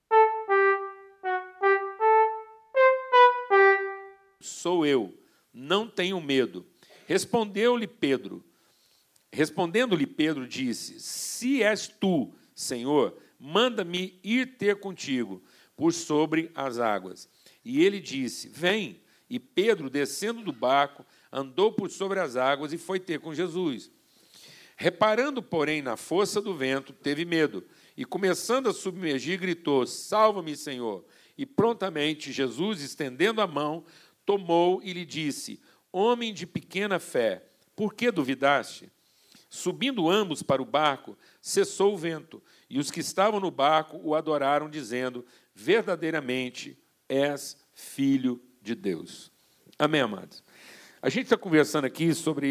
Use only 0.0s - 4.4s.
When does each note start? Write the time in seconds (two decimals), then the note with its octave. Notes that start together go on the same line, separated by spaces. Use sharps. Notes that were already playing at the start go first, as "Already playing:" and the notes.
0.11 A4
0.49 G4
1.24 F#4
1.62 G4
2.00 A4
2.76 C5
3.13 B4
3.51 G4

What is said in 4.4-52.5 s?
sou eu, não tenho medo. Respondeu-lhe Pedro: Respondendo-lhe Pedro, disse: Se és tu, Senhor, manda-me ir ter contigo por sobre as águas. E ele disse: Vem. E Pedro, descendo do barco, andou por sobre as águas e foi ter com Jesus. Reparando, porém, na força do vento, teve medo e, começando a submergir, gritou: Salva-me, Senhor. E prontamente Jesus, estendendo a mão, tomou e lhe disse: Homem de pequena fé, por que duvidaste? Subindo ambos para o barco, cessou o vento, e os que estavam no barco o adoraram, dizendo: Verdadeiramente és filho de Deus. Amém, amados? A gente está conversando aqui sobre